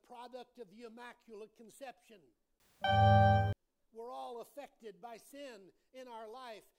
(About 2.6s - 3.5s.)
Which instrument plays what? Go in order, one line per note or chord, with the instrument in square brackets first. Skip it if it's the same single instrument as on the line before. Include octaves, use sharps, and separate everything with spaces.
[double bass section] E2 G#2 G#3 [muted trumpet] D5 [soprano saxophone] G5